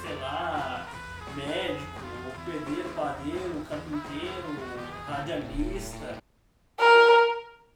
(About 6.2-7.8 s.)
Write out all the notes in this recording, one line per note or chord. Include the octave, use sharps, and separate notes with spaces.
A#4